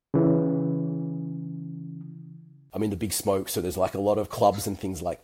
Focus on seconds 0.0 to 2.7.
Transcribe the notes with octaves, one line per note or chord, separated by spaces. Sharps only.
C#3 E3